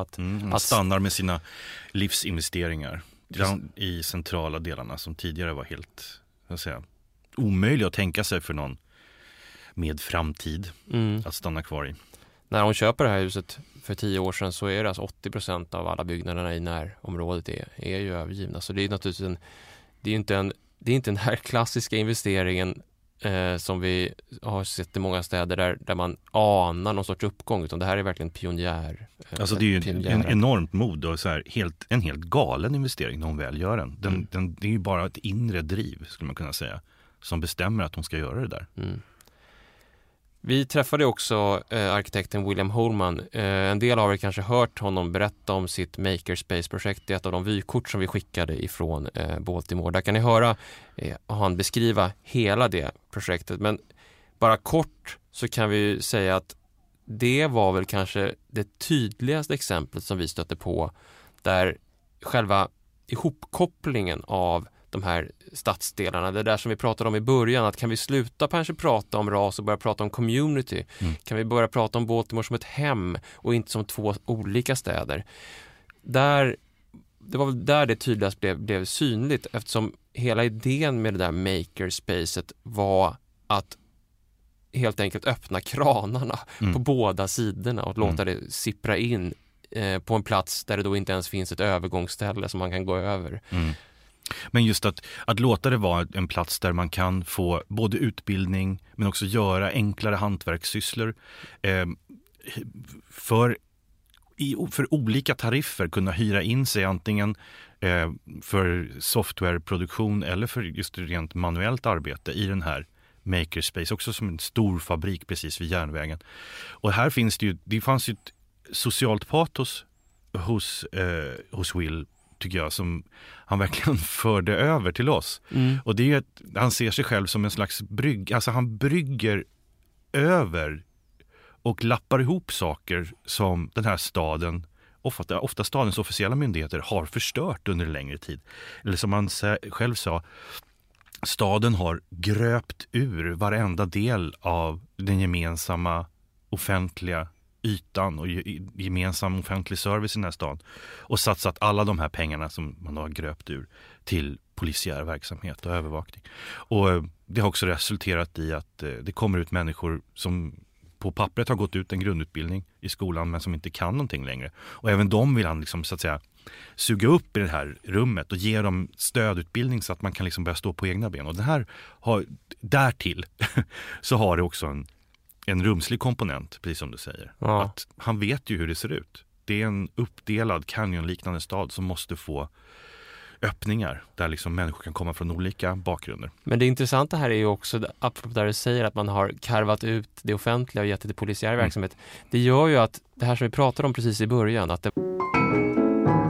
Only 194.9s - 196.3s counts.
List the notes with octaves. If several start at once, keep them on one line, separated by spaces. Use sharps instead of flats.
F#3
C6
E1 C2 B5 E6 C#7 D#7
B1 G#4 C#7
A3 C4 C#4 E4
A1 D#2 G#5 B5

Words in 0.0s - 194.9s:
Att, Mm, han att stannar med sina livsinvesteringar i centrala delarna som tidigare var helt jag säga, omöjliga att tänka sig för någon med framtid mm, att stanna kvar i. när hon köper det här huset för tio år sedan så är det alltså 80% av alla byggnaderna i närområdet är, är ju övergivna. Så det är naturligtvis en, det är inte en, det är inte den här klassiska investeringen eh, som vi har sett i många städer där, där man anar någon sorts uppgång utan det här är verkligen pionjär. eh, Alltså det är ju pionjärer. en enormt mod och så här, helt, en helt galen investering när hon väl gör den. den, Mm. den det är ju bara ett inre driv skulle man kunna säga som bestämmer att hon ska göra det där. Mm. Vi träffade också eh, arkitekten William Holman. Eh, en del av er kanske hört honom berätta om sitt Makerspace-projekt. Det är ett av de vykort som vi skickade ifrån eh, Baltimore. Där kan ni höra eh, han beskriva hela det projektet. Men bara kort så kan vi säga att det var väl kanske det tydligaste exemplet som vi stötte på där själva ihopkopplingen av de här stadsdelarna. Det där som vi pratade om i början, att kan vi sluta kanske prata om ras och börja prata om community? Mm. Kan vi börja prata om Baltimore som ett hem och inte som två olika städer? Där, det var väl där det tydligast blev, blev synligt eftersom hela idén med det där makerspacet var att helt enkelt öppna kranarna Mm. på båda sidorna och låta det sippra in eh, på en plats där det då inte ens finns ett övergångsställe som man kan gå över. Mm. Men just att, att låta det vara en plats där man kan få både utbildning men också göra enklare hantverkssysslor. Eh, för, i, för olika tariffer kunna hyra in sig antingen eh, för softwareproduktion eller för just rent manuellt arbete i den här Makerspace, också som en stor fabrik precis vid järnvägen. Och här finns det ju, det fanns ju ett socialt patos hos, eh, hos Will tycker jag, som han verkligen förde över till oss. Och det är att han ser sig själv som en slags brygg, alltså han brygger över och lappar ihop saker som den här staden, ofta, ofta stadens officiella myndigheter, har förstört under en längre tid. Eller som han själv sa, staden har gröpt ur varenda del av den gemensamma offentliga ytan och gemensam offentlig service i den här stan och satsat alla de här pengarna som man har gröpt ur till polisiär verksamhet och övervakning. Och eh, det har också resulterat i att eh, det kommer ut människor som på pappret har gått ut en grundutbildning i skolan men som inte kan någonting längre. Och även de vill han liksom så att säga suga upp i det här rummet och ge dem stödutbildning så att man kan liksom börja stå på egna ben. Och det här har, därtill så har det också en, en rumslig komponent, precis som du säger. Ja. Att han vet ju hur det ser ut. Det är en uppdelad canyonliknande stad som måste få öppningar där liksom människor kan komma från olika bakgrunder. Men det intressanta här är ju också, apropå där du säger att man har karvat ut det offentliga och gett det till polisiär Mm. verksamhet. Det gör ju att det här som vi pratade om precis i början, att det